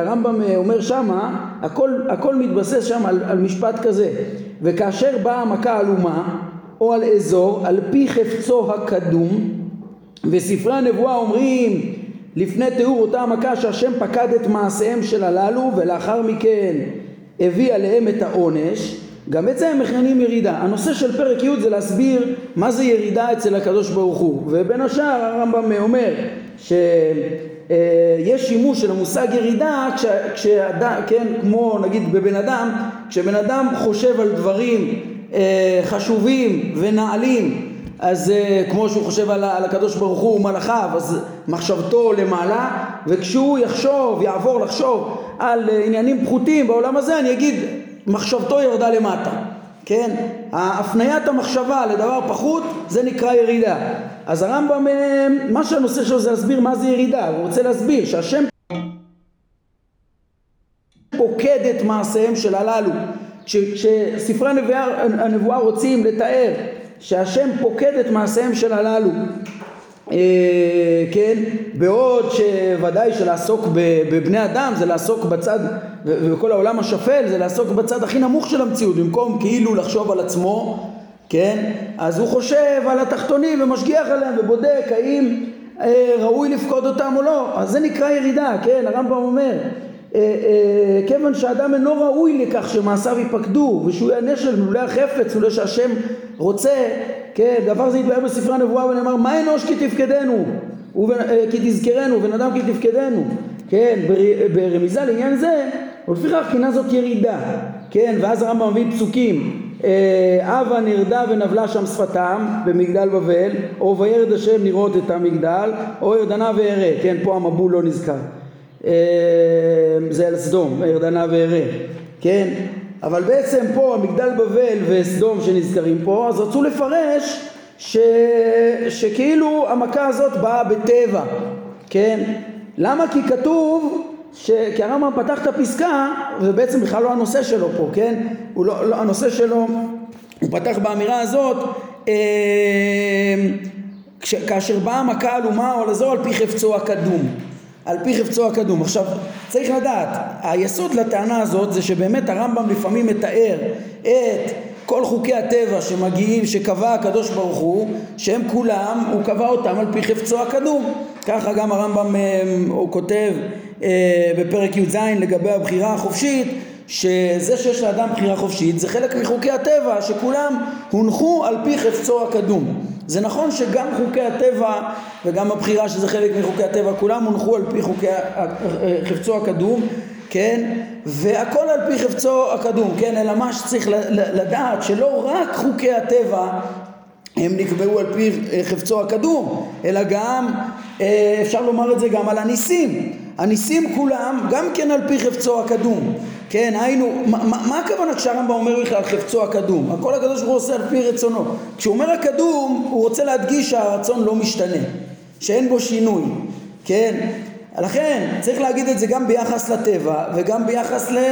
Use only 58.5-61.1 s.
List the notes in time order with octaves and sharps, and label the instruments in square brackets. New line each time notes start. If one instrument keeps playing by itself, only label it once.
[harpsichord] F3 D#4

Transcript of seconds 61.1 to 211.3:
פוקד את מעשיהם של הללו. כשספרי הנבואה, הנבואה רוצים לתאר שהשם פוקד את מעשיהם של הללו אה, כן, בעוד שוודאי שלעסוק בבני אדם זה לעסוק בצד, ובכל העולם השפל זה לעסוק בצד הכי נמוך של המציאות, במקום כאילו לחשוב על עצמו, כן, אז הוא חושב על התחתונים ומשגיח עליהם ובודק האם אה, ראוי לפקוד אותם או לא, אז זה נקרא ירידה, כן, הרמב"ם אומר אה, אה, כיוון שאדם אינו ראוי לכך שמעשיו ייפקדו ושהוא יענש על מלולי החפץ ולא שהשם רוצה כן דבר זה יתבהר בספרי הנבואה ונאמר מה אנוש כי תפקדנו? אה, כי תזכרנו ובן אדם כי תפקדנו. כן ברמיזה לעניין זה ולפיכך קינה זאת ירידה. כן ואז הרמב"ם מביא פסוקים אבה נרדה ונבלה שם שפתם במגדל בבל או וירד השם לראות את המגדל או ירדנה וארא. כן פה המבול לא נזכר. אמ, זה על סדום, ירדנה וארא, כן? אבל בעצם פה המגדל בבל וסדום שנזכרים פה, אז רצו לפרש ש... שכאילו המכה הזאת באה בטבע, כן? למה? כי כתוב, ש... כי הרמב"ם פתח את הפסקה, זה בעצם בכלל לא הנושא שלו פה, כן? הוא לא, לא, הנושא שלו, הוא פתח באמירה הזאת, אה, כש... כאשר באה המכה על אומה או על אזור על פי חפצו הקדום. על פי חפצו הקדום. עכשיו צריך לדעת, היסוד לטענה הזאת זה שבאמת הרמב"ם לפעמים מתאר את כל חוקי הטבע שמגיעים, שקבע הקדוש ברוך הוא, שהם כולם, הוא קבע אותם על פי חפצו הקדום. ככה גם הרמב"ם אה, הוא כותב אה, בפרק י"ז לגבי הבחירה החופשית שזה שיש לאדם בחירה חופשית זה חלק מחוקי הטבע שכולם הונחו על פי חפצו הקדום. זה נכון שגם חוקי הטבע וגם הבחירה שזה חלק מחוקי הטבע כולם הונחו על פי חוקי חפצו הקדום כן והכל על פי חפצו הקדום כן אלא מה שצריך לדעת שלא רק חוקי הטבע הם נקבעו על פי חפצו הקדום אלא גם אה, אפשר לומר את זה גם על הניסים. הניסים כולם גם כן על פי חפצו הקדום. כן, היינו, מה, מה הכוונה כשהרמב"ם אומר בכלל חפצו הקדום? הכל הקדוש ברוך הוא עושה על פי רצונו. כשהוא אומר הקדום, הוא רוצה להדגיש שהרצון לא משתנה, שאין בו שינוי, כן? לכן צריך להגיד את זה גם ביחס לטבע וגם ביחס